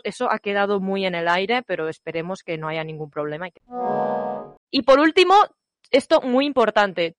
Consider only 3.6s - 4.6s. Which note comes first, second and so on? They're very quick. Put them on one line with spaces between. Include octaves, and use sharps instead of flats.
B3 F#3 A#3 G#3 D3